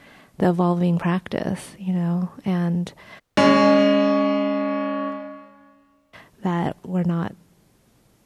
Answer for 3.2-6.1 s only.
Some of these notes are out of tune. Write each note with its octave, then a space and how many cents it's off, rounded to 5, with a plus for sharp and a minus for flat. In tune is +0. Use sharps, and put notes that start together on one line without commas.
G#3 -25 C#4 +15